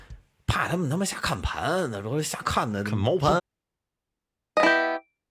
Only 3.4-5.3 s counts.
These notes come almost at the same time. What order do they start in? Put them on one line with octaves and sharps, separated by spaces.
D#5 B3 E4 G4